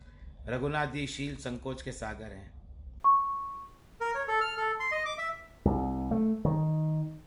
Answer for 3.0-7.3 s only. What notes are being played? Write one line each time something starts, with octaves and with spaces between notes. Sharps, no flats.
C#6
A#4
C#5
A4
F6
A4
C6
D#5
D6
E5
C2
A3
D#3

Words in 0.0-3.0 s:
रघुनाथ जी शील संकोच के सागर हैं,